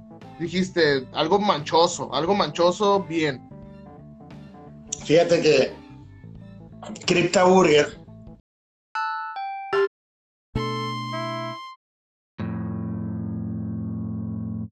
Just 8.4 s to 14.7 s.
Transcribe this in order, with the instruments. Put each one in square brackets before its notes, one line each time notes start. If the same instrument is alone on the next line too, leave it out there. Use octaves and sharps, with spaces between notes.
[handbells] A5 E6 F#6
G5
[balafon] G4 [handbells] C6 F6 A6
[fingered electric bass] B2 A3 D4 [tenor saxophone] A4 [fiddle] C6
[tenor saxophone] E4
[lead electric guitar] F2 A2